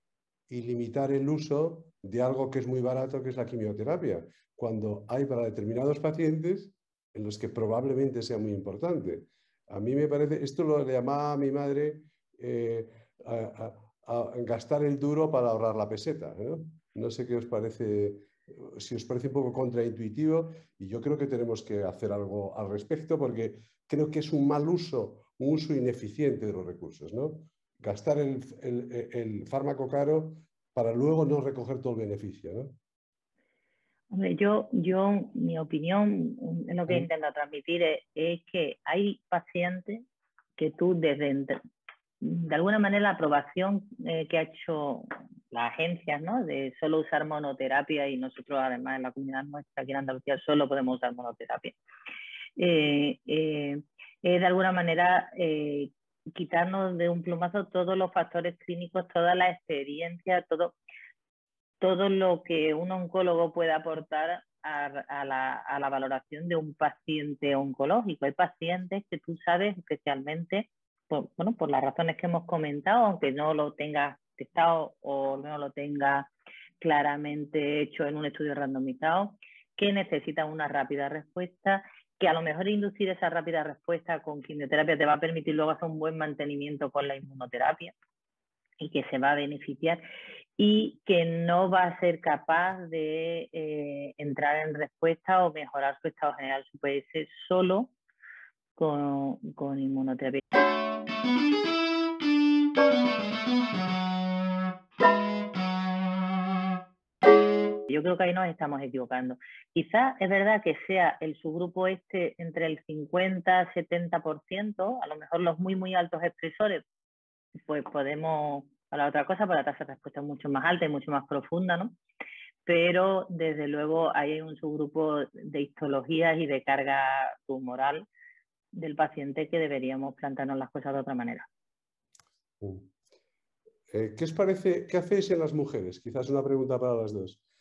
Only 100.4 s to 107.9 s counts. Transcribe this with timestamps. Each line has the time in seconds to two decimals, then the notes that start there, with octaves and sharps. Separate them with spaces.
100.53 A3 D4 F#4 C#5 F#5
101.09 A3
101.24 B3
101.37 D4
101.52 G#4
101.65 E4
102.22 D4
102.76 C#4 B4 D5 A5 C#6
102.91 B3
103.05 A3
103.19 G#3
103.32 A3
103.46 B3
103.60 A3
103.74 F#3
103.88 F#3
105.00 G#3 F#4 B4 E5 B5
105.55 F#3
107.23 G#3 E4 G#4 C#5 F#5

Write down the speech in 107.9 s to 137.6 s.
Yo creo que ahí nos estamos equivocando. Quizás es verdad que sea el subgrupo este entre el 50-70%, a lo mejor los muy, muy altos expresores, pues podemos hablar otra cosa, pero la tasa de respuesta es mucho más alta y mucho más profunda, ¿no? Pero desde luego hay un subgrupo de histologías y de carga tumoral del paciente que deberíamos plantearnos las cosas de otra manera. Mm. Eh, ¿Qué os parece, qué hacéis en las mujeres? Quizás una pregunta para las dos.